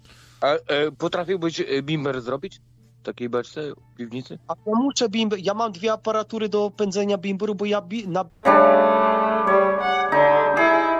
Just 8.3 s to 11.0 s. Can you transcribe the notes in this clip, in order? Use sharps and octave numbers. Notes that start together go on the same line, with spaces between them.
C#3 G3 A3 D4
G3 C#5
F#5
D3 D#4
E4 G#4